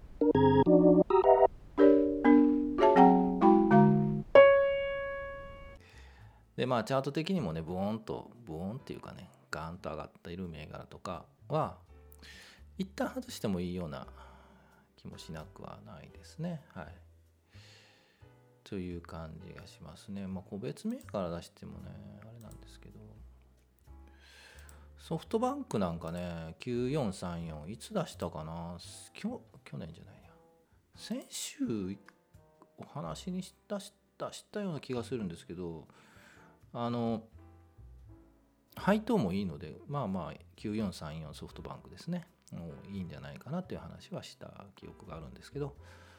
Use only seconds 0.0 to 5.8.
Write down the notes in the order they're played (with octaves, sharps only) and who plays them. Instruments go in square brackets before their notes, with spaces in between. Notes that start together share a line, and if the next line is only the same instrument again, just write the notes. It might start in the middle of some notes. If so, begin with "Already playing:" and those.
[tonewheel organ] D4 A#4
G2 D3 C4 G#4 A#5 G#6
F3 D4 D#4 F#4 D5
F#4 G4 A#5 D#6 E6
G4 B4 D#5 E5 F#5 A#5
[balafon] D4 G4 A#4 C#5 D5
B3 D4 A#4
F4 F#4 G#4 C#5 E5 A5
F#3 C4 G#4 F#5 G5 A#5
G#3 E4 F#4 G5 B5
D3 G#3 F#4 F5 A#5
[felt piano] C#5